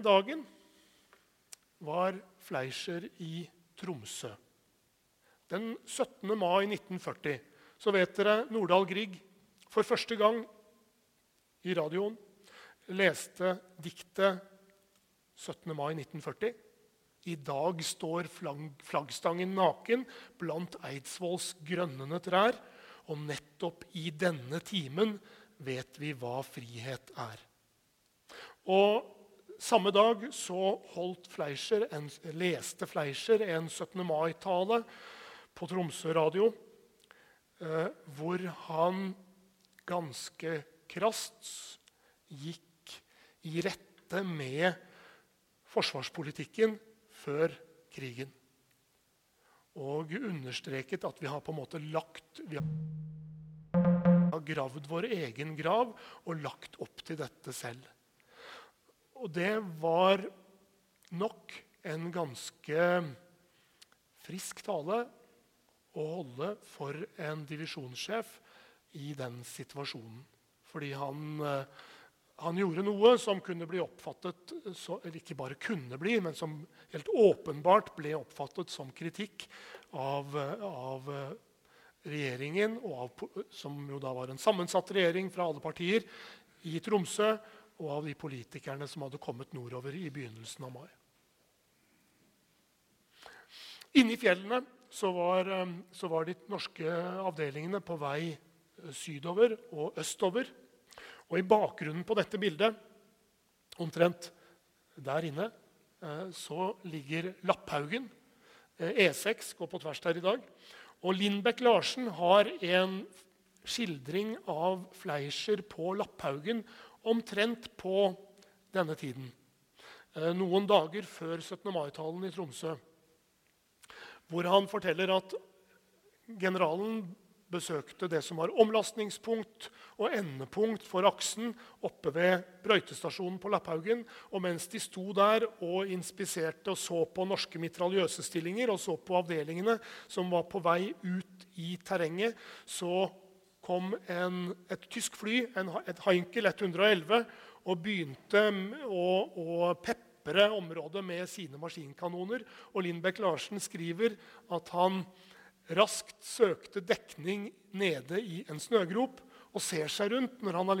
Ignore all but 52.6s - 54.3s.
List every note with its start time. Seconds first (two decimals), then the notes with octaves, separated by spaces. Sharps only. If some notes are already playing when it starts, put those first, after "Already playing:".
Already playing: D#3
53.74 F3
53.85 F3
54.05 F3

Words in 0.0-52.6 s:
dagen var Fleischer i Tromsø. Den 17. mai 1940 så vet dere Nordahl Grieg for første gang i radioen, leste diktet 17. mai 1940. I dag står flaggstangen naken blant Eidsvolls grønnende trær. Og nettopp i denne timen vet vi hva frihet er. Og Samme dag så Fleischer en, leste Fleischer en 17. mai-tale på Tromsø radio, eh, hvor han ganske krast gikk i rette med forsvarspolitikken før krigen. Og understreket at vi har på en måte lagt, vi